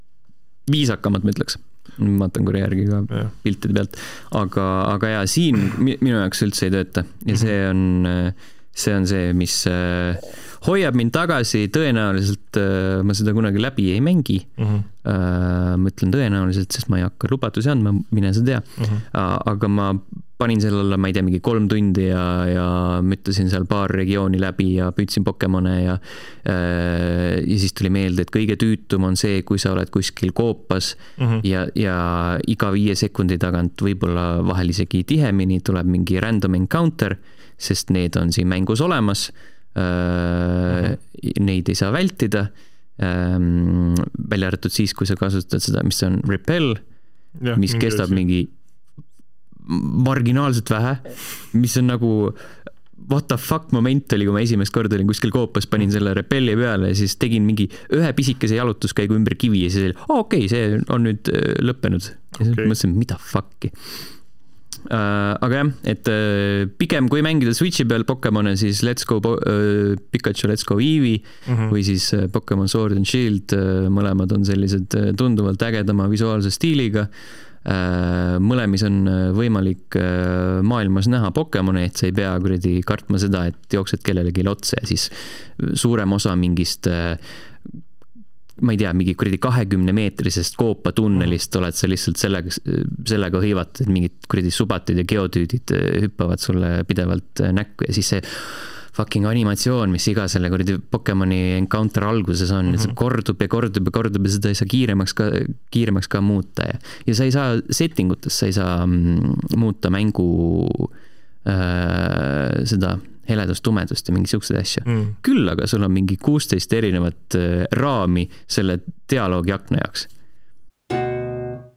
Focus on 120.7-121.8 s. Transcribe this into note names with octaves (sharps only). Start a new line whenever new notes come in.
D2 B2 F#4 F#5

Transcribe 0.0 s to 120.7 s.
viisakamad, ma ütleks. vaatan korra järgi ka ja. piltide pealt, aga, aga jaa, siin minu jaoks üldse ei tööta ja see on, see on see, mis äh, hoiab mind tagasi, tõenäoliselt äh, ma seda kunagi läbi ei mängi. -huh. Äh, ma ütlen tõenäoliselt, sest ma ei hakka lubadusi andma, mine sa tea uh. -huh. aga ma panin selle alla, ma ei tea, mingi kolm tundi ja, ja müttasin seal paar regiooni läbi ja püüdsin Pokemone ja äh, ja siis tuli meelde, et kõige tüütum on see, kui sa oled kuskil koopas uh -huh. ja, ja iga viie sekundi tagant, võib-olla vahel isegi tihemini tuleb mingi random encounter, sest need on siin mängus olemas. Neid ei saa vältida. Ähm, välja arvatud siis, kui sa kasutad seda, mis on repel, mis kestab asi. mingi marginaalselt vähe, mis on nagu what the fuck moment oli, kui ma esimest korda olin kuskil koopas, panin selle repelli peale ja siis tegin mingi ühe pisikese jalutuskäigu ümber kivi ja siis oli, okei okay,, see on nüüd äh, lõppenud. ja siis okay. mõtlesin, mida fuck'i Äh, aga jah, et äh, pigem kui mängida Switchi peal Pokemone, siis Let's Go äh, Pikachu, Let's Go Eevee mm -hmm. või siis Pokemon Sword and Shield, mõlemad on sellised tunduvalt ägedama visuaalse stiiliga mõlemis on võimalik maailmas näha Pokemone, et sa ei pea kuradi kartma seda, et jooksed kellelegi otsa ja siis suurem osa mingist ma ei tea, mingi kuradi kahekümne meetrisest koopatunnelist oled sa lihtsalt sellega, sellega hõivatud, et mingid kuradi subatid ja geotüüdid äh, hüppavad sulle pidevalt äh, näkku ja siis see fucking animatsioon, mis iga selle kuradi Pokemoni encounter alguses on mm, -hmm. see kordub ja kordub ja kordub ja seda ei saa kiiremaks ka, kiiremaks ka muuta ja, ja sa ei saa setting utes, sa ei saa mm, muuta mängu äh, seda heledust, tumedust ja mingi siukseid asju mm.. küll aga sul on mingi kuusteist erinevat äh, raami selle dialoogi akna jaoks.